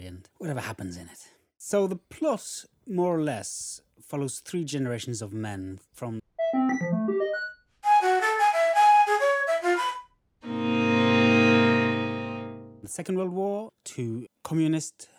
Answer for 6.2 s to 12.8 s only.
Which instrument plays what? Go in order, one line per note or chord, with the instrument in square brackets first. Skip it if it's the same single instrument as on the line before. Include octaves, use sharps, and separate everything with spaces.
[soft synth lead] E5
C4
B6
F3
A3
G4
D#5
F#6
[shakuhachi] G#5
F#4
A4
G#5
E5
G#5
G#4
C#5
E5
F4
B5
[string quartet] G#2 C3 A#3 C4 D#4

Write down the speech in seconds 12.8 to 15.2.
the Second World War to communist